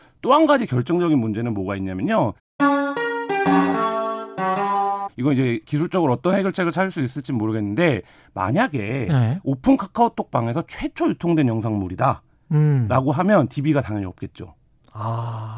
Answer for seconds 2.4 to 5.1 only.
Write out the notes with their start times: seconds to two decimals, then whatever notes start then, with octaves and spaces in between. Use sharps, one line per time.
2.60 C#4
2.96 A#4
3.29 G4
3.46 F2
3.74 A3
4.38 F#3
4.56 G3